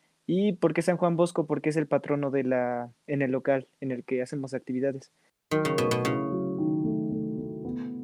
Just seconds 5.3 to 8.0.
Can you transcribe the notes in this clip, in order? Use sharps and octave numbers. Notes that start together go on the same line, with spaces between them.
D#3 F#3
C#3
B2 A3
B2
C#3 E4
F#3
D#3
A3
A3
A3
B3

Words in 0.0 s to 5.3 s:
¿Y por qué San Juan Bosco? Porque es el patrono de la, en el local en el que hacemos actividades.